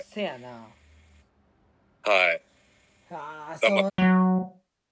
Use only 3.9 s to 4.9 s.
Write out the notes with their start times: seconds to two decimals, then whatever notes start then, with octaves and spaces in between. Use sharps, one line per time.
3.98 F#3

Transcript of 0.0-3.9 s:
せやな。はい。ああ、だそうなんや。